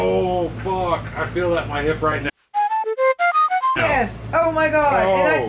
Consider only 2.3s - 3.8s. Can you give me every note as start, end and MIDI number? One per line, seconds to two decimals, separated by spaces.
2.55 2.67 80
2.70 2.83 81
2.85 2.93 69
2.97 3.11 72
3.19 3.31 77
3.34 3.48 87
3.50 3.60 78
3.62 3.72 84